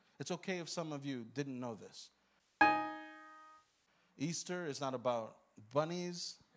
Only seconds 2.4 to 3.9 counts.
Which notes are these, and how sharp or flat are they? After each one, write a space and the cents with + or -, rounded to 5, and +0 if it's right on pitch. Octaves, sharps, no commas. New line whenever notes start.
D#4 +0 G#5 +0